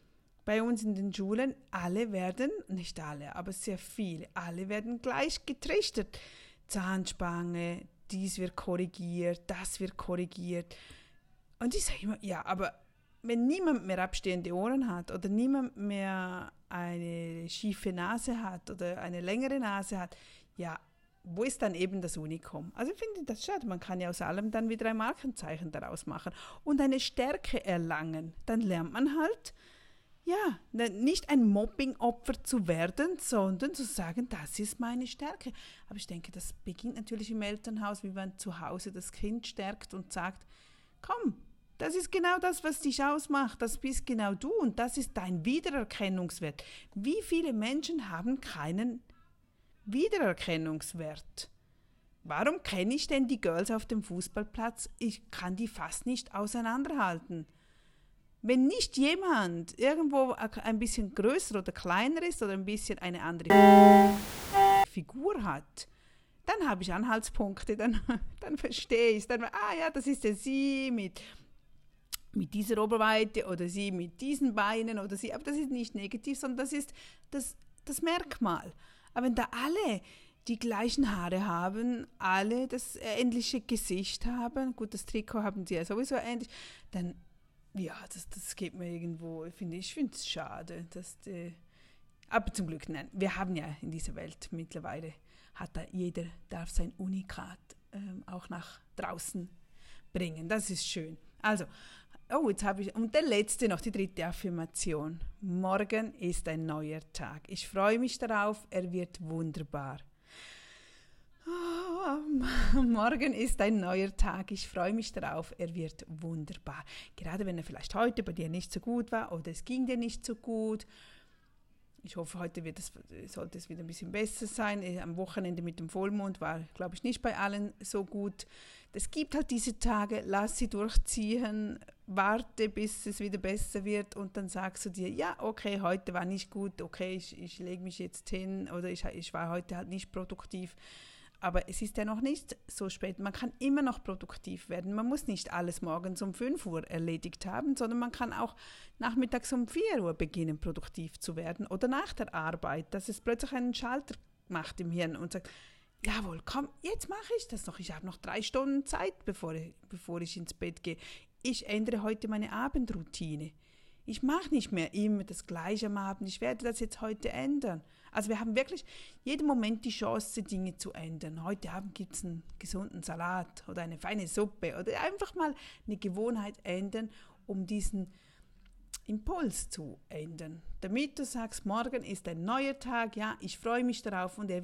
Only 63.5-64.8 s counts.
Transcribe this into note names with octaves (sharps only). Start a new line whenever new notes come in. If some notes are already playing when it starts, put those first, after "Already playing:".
Already playing: G3 G#3 G4
G3 G4